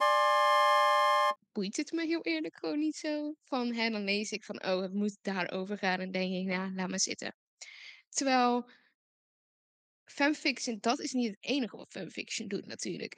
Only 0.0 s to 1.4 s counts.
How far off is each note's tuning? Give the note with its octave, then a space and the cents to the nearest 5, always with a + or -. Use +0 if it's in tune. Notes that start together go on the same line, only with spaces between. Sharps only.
D5 +15 G#5 +0 C6 +20